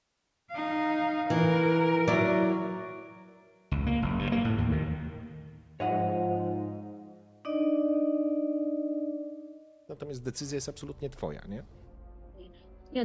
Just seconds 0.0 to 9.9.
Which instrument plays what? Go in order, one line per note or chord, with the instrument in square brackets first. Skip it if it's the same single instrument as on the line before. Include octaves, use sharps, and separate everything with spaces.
[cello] D#4 F5
[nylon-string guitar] E3 [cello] A#4
[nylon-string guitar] F#3 E4 D5
[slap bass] C#2
A#3
F#1
G2
A#3
A2
D#2
D#3
[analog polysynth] G#2 [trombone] F3 [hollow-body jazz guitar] C#5 D#5 F#5
[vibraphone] D4 D#4 D5 D#5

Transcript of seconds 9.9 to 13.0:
natomiast decyzja jest absolutnie twoja, nie? Nie,